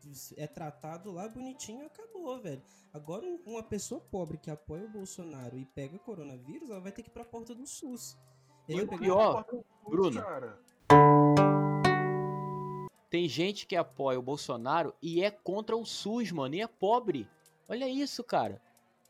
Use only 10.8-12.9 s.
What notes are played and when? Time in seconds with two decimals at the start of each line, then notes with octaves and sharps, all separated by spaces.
10.90 D3 B5
11.37 G3
11.84 F#4